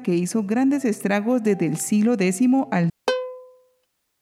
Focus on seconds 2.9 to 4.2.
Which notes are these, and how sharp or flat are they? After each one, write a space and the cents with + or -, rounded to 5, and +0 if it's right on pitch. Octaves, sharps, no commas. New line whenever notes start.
B4 +45